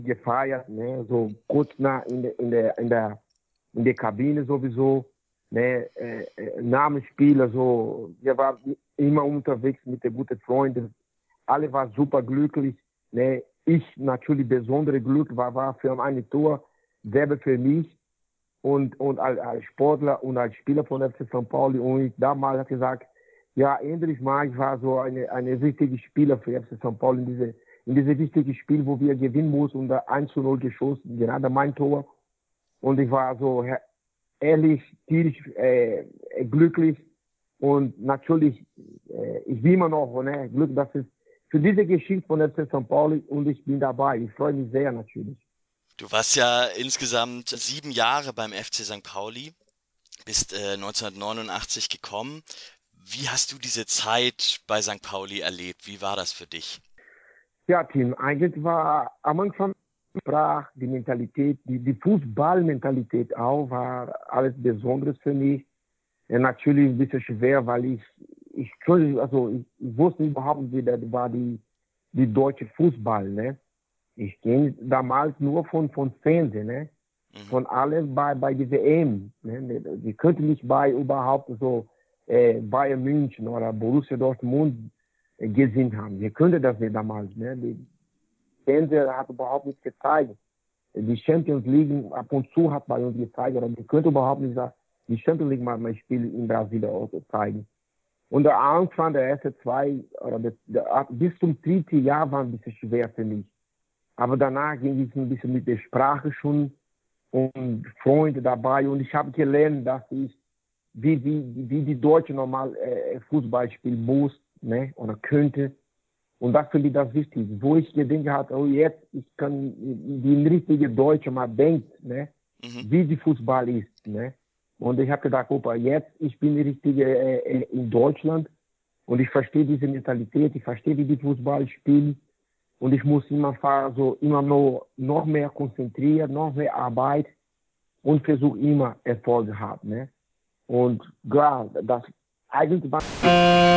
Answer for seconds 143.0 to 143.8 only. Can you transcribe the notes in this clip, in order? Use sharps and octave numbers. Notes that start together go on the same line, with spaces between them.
F3